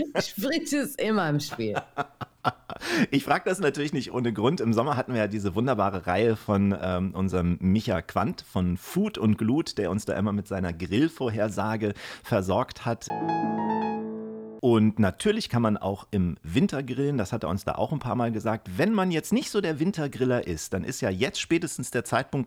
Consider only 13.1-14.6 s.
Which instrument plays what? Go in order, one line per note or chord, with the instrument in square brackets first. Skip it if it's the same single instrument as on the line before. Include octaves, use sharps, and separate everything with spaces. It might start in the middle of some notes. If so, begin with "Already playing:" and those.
Already playing: [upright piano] A1 A2 A3 [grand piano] F#5 G#5 A5
[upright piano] E3
[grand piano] G#5
[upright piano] A2
[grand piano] A#5
[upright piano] A3 [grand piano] A5
[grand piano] G#5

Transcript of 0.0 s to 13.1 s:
Sprit ist immer im Spiel. Ich frage das natürlich nicht ohne Grund. Im Sommer hatten wir ja diese wunderbare Reihe von ähm, unserem Micha Quandt von Food und Glut, der uns da immer mit seiner Grillvorhersage versorgt hat.